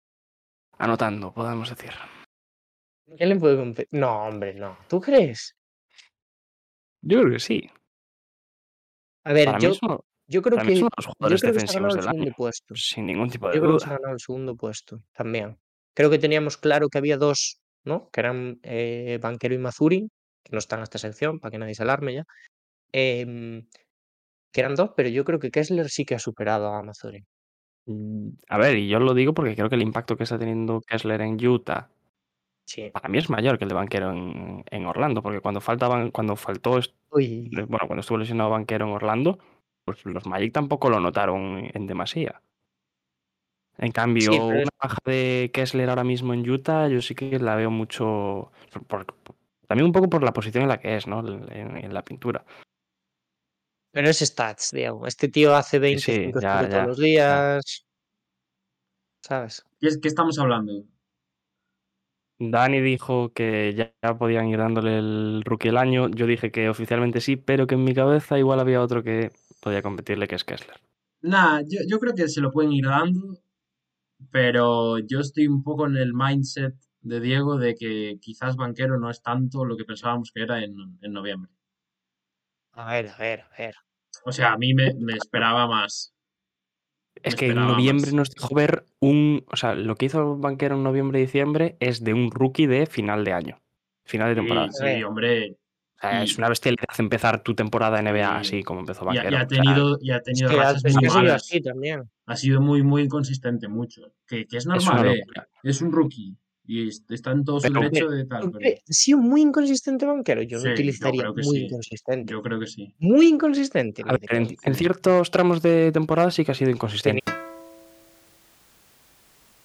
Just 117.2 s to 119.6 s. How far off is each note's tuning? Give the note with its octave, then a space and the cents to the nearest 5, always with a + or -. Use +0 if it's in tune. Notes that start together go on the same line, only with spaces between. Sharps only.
E4 +5 C#5 -35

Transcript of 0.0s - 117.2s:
anotando, podemos decir. ¿Quién le puede competir? No, hombre, no. ¿Tú crees? Yo creo que sí. A ver, Para yo, yo creo que, de los yo jugadores creo que se ha ganado defensivos el segundo año. puesto. Sin ningún tipo de Yo creo que se ha ganado el segundo puesto también. Creo que teníamos claro que había dos, ¿no? Que eran eh, Banquero y Mazuri, que no están en esta sección, para que nadie se alarme ya. Em, que eran dos, pero yo creo que Kessler sí que ha superado a Mazuri. Mm, A ver, y yo lo digo porque creo que el impacto que está teniendo Kessler en Utah Sí. para mí es mayor que el de Banquero en, en Orlando, porque cuando faltaban, cuando faltó, Uy, bueno, cuando estuvo lesionado Banquero en Orlando, pues los Magic tampoco lo notaron en demasía. En cambio, pero es- una baja de Kessler ahora mismo en Utah, yo sí que la veo mucho, por- por- por- también un poco por la posición en la que es, ¿no? En, en la pintura. Pero es stats, Diego. Este tío hace sí, 25 ya, todos ya, los ya. días. ¿Sabes? ¿Qué, es- qué estamos hablando? Dani dijo que ya, ya podían ir dándole el rookie del año. Yo dije que oficialmente sí, pero que en mi cabeza igual había otro que podía competirle, que es Kessler. Nah, yo, yo creo que se lo pueden ir dando, pero yo estoy un poco en el mindset de Diego de que quizás Banquero no es tanto lo que pensábamos que era en, en noviembre. A ver, a ver, a ver. O sea, a mí me, me esperaba más. Es Me que en noviembre más. nos dejó ver un. O sea, lo que hizo Banquero en noviembre y diciembre es de un rookie de final de año. Final de temporada. sí, hombre. O sea, y- es una bestialidad empezar tu temporada NBA Sí. así como empezó ha- y Banquero. ha tenido, y ha Es tenido que, ha- rachas es muy que ha sido malas. así también. Ha sido muy, muy inconsistente, mucho. Que, que es normal, ¿eh? Es un rookie. Y es- está en todo su derecho de tal. pero Ha sido muy inconsistente banquero. Yo Sí, no yo utilizaría que muy sí. inconsistente. yo creo que sí. Muy inconsistente. A ver, en, en ciertos tramos de temporada sí que ha sido inconsistente.